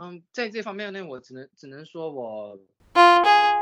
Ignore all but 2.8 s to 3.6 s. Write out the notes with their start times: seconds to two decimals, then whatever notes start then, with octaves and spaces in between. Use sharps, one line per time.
2.96 F4
3.25 G#4